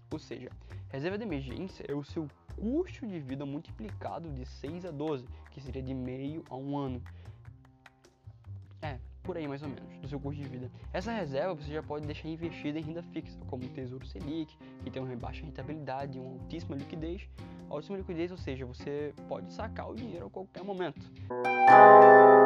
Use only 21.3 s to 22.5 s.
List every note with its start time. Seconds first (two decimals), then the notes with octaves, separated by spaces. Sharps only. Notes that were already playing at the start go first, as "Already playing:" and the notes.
Already playing: B2
21.44 G5
21.67 C3 E3 G#3 A5
22.02 A5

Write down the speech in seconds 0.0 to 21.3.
Ou seja, reserva de emergência é o seu custo de vida multiplicado de 6 a 12, que seria de meio a um ano. É, por aí mais ou menos, do seu custo de vida. Essa reserva você já pode deixar investida em renda fixa, como o Tesouro Selic, que tem uma baixa rentabilidade e uma altíssima liquidez. Altíssima liquidez, ou seja, você pode sacar o dinheiro a qualquer momento.